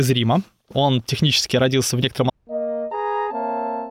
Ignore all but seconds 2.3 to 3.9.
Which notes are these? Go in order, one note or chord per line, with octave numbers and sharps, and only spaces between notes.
A#3 D#5
G#4 B4 A#5
A#3 C4 C#5 E5 A5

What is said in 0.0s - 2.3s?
из Рима, он технически родился в некотором